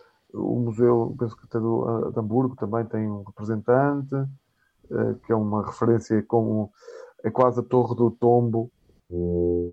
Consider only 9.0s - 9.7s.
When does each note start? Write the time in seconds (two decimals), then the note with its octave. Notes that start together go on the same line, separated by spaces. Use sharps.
9.12 F2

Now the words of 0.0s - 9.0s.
o museu, penso que até do, de Hamburgo também tem um representante, que é uma referência como é quase a Torre do Tombo